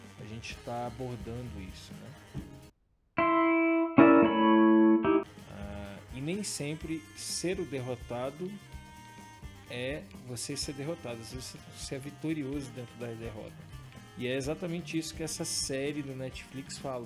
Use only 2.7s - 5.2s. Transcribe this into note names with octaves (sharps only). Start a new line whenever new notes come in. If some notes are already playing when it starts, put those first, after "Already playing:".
E4 C6
C#4 E4 A#4 D5 E5
A3 E4 C#5 B5
D#4 E4 G4